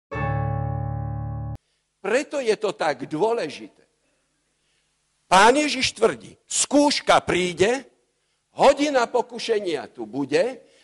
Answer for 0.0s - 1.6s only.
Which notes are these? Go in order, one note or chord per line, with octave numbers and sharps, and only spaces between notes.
D2 A2 A4 C#5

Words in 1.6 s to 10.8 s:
Preto je to tak dôležité. Pán Ježiš tvrdí, skúška príde, hodina pokušenia tu bude,